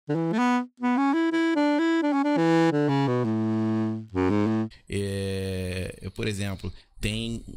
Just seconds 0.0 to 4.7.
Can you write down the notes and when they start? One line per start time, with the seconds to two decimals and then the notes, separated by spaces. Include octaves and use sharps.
0.09 D3
0.15 E3
0.33 A3
0.38 B3
0.80 B3
0.97 C#4
1.14 E4
1.32 E4
1.55 D4
1.79 E4
2.02 D4
2.13 C#4
2.23 D4
2.37 E3
2.72 D3
2.89 C#3
3.07 B2
3.24 A2
4.12 F#2
4.29 G#2
4.47 A2